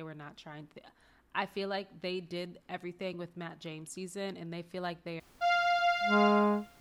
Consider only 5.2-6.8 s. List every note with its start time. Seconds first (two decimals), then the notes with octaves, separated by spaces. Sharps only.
5.41 F5
6.04 G#3